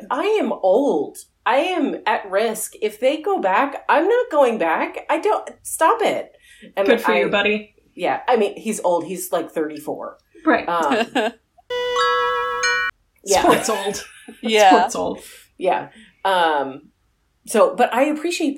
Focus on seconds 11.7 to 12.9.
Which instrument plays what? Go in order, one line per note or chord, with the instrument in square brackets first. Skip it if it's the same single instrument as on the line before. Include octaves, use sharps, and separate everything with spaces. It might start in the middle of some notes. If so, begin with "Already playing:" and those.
Already playing: [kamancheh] B4
[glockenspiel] C#6 E6 G#6
F#6 A#6 D7 F#7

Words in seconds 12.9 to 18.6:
yeah, Sports old. yeah. Sports old. yeah. Um, so, but I appreciate